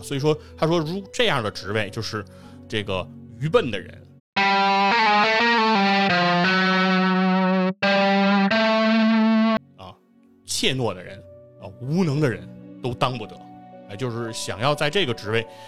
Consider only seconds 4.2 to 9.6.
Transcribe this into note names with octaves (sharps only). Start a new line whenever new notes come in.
G3
A#3
A3
G#3
A3
A#3
A3
G3
F3
F#3
G3
A3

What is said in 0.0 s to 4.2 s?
所以说，他说如这样的职位，就是这个愚笨的人